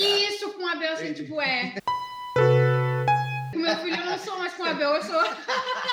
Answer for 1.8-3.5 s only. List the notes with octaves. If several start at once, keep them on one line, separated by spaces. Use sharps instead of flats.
B5
C3 F#4 A4 B4
G#5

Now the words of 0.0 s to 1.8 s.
Isso, com o Abel, assim, tipo, é.